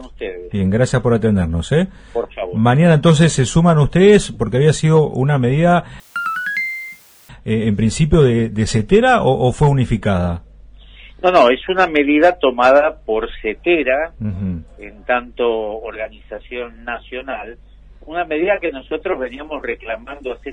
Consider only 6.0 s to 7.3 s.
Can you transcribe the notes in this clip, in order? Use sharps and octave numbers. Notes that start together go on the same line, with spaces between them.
F6
E6
F#6
G#6
C7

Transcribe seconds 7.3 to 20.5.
eh, en principio de, de CETERA o, o, fue unificada. No, no, es una medida tomada por CETERA, uh -huh. en tanto organización nacional, una medida que nosotros veníamos reclamando hace